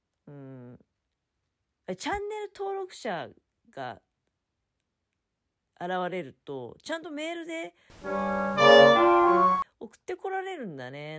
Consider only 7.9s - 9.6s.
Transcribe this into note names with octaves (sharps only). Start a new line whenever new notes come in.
G2 G3 C#4
C#3 A#3 D5 C6
D4 F4 G5
F#3 C#6